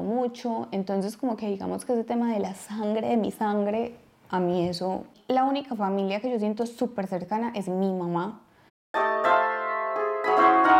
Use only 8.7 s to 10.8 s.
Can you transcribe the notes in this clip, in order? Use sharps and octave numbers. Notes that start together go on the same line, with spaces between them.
A3 G4 D#5 A5
F4 C5 E5 A5
G#4
F#3 G#4 B5
C#4 E4 F#4 C5
D#4 A#4 F#5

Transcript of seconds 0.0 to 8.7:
mucho, entonces como que digamos que ese tema de la sangre, de mi sangre, a mí eso, la única familia que yo siento súper cercana es mi mamá,